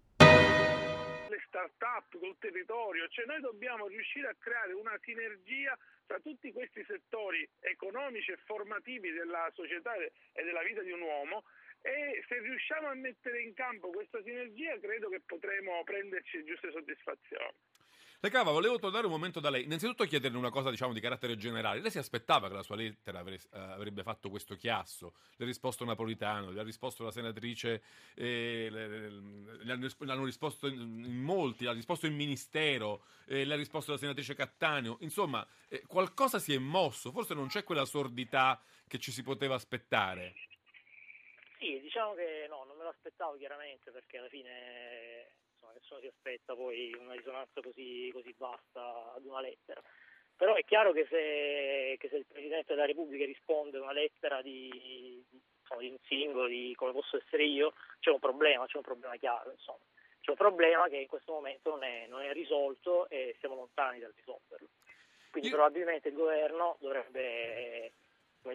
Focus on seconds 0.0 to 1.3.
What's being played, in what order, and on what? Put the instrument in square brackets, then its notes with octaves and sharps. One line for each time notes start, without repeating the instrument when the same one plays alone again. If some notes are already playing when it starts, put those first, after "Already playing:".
[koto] D#4 B4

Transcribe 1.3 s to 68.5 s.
le start-up, col territorio, cioè noi dobbiamo riuscire a creare una sinergia tra tutti questi settori economici e formativi della società e della vita di un uomo e se riusciamo a mettere in campo questa sinergia credo che potremo prenderci giuste soddisfazioni. Le Cava, volevo tornare un momento da lei. Innanzitutto chiederle una cosa, diciamo, di carattere generale. Lei si aspettava che la sua lettera eh, avrebbe fatto questo chiasso? Le ha risposto Napolitano, le ha risposto la senatrice, eh, le, le, le hanno risposto in, in molti, le ha risposto il Ministero, eh, le ha risposto la senatrice Cattaneo. Insomma, eh, qualcosa si è mosso, forse non c'è quella sordità che ci si poteva aspettare. Sì, diciamo che no, non me lo aspettavo chiaramente perché alla fine insomma, nessuno si aspetta poi una risonanza così, così vasta ad una lettera. Però è chiaro che se, che se, il Presidente della Repubblica risponde a una lettera di, di, insomma, di, un singolo, di come posso essere io, c'è un problema, c'è un problema chiaro, insomma. C'è un problema che in questo momento non è, non è risolto e siamo lontani dal risolverlo. Quindi io... probabilmente il governo dovrebbe come